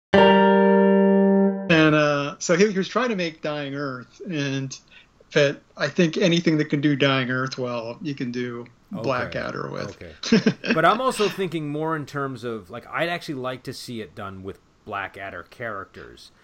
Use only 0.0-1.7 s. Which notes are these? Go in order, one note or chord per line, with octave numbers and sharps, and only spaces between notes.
G3 A#4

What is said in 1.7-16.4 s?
And uh, so he, he was trying to make Dying Earth, and but I think anything that can do Dying Earth well, you can do Okay. Blackadder with. Okay. but I'm also thinking more in terms of like I'd actually like to see it done with Blackadder characters.